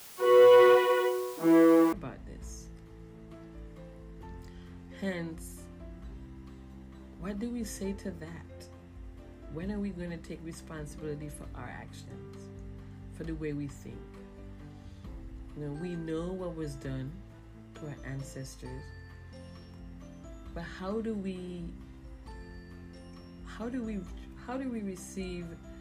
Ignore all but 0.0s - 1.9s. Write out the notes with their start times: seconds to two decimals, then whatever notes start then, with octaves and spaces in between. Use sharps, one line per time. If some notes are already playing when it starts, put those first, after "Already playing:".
0.21 F#4 B4
1.40 E3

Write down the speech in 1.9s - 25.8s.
about this. Hence, what do we say to that? When are we going to take responsibility for our actions, for the way we think? You know, we know what was done to our ancestors, but how do we how do we how do we receive